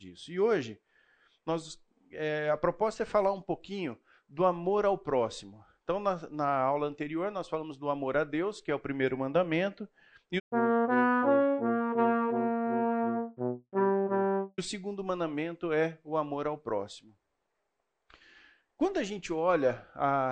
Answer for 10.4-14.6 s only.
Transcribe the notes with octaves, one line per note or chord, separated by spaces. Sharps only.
B2 A#3
B2 B3
A#2 C#4
A#2 A#3
B2 A#3
B2 A#3
B2
A#2
B2
B2 G3
A#2 G3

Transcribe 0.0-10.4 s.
disso. E hoje, nós, é, a proposta é falar um pouquinho do amor ao próximo. Então, na, na aula anterior, nós falamos do amor a Deus, que é o primeiro mandamento, e